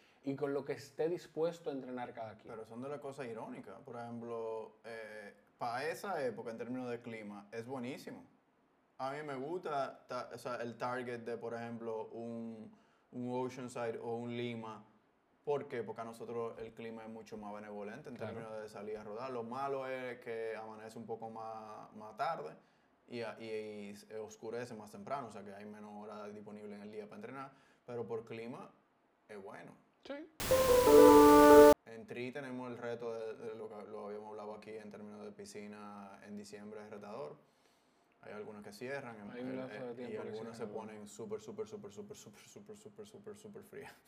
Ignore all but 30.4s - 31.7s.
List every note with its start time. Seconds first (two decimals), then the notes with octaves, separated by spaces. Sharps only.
30.51 C5
30.68 B4
30.87 D4 A4
30.98 B4
31.08 A4
31.50 A4